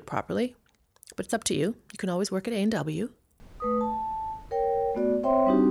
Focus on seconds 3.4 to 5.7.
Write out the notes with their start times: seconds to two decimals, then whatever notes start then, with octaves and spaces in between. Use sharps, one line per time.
3.60 A3 B4 D#6
3.81 A5
4.51 A#4 C#5 G5
4.95 A3 B3 F#4 D5
5.23 C4 C5 C#5 E5 G5 C6
5.46 G3 C4 D4 D#4 F#4 G4